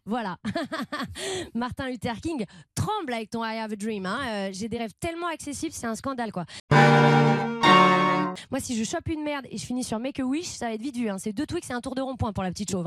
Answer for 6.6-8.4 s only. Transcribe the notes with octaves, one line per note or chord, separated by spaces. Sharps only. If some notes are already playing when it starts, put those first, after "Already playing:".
A#2 D3 G3 A#3 B3 A#4
D3 F#3 A3 F4 A#5 C#6